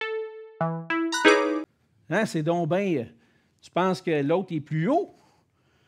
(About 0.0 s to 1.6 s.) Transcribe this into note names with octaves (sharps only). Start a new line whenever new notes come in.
A4
E3
E4
A#5 B5 F#6
D#4 E4 G#4 B4 C#5 D6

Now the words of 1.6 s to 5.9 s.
Hein? C'est donc bien. Tu penses que l'autre est plus haut?